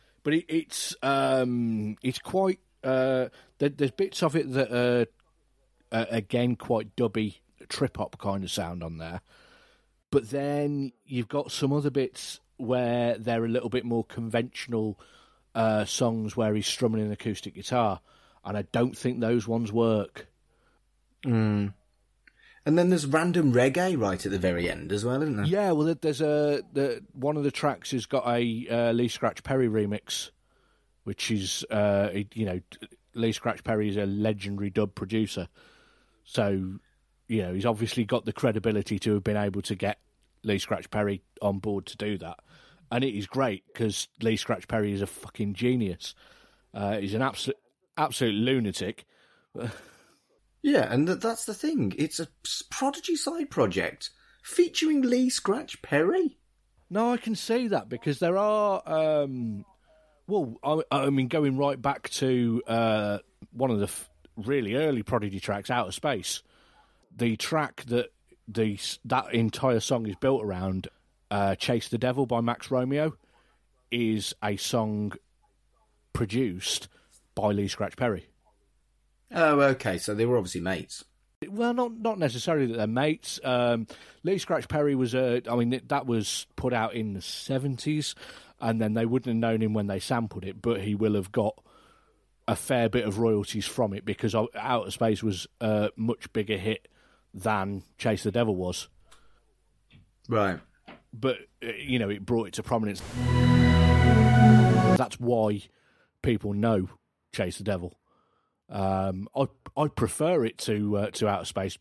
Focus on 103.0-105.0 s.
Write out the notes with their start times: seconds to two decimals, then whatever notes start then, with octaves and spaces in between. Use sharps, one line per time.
103.10 E2 B2 B3 B5
103.81 B2 A3 F#5
104.52 A2 F#3 B3 C#5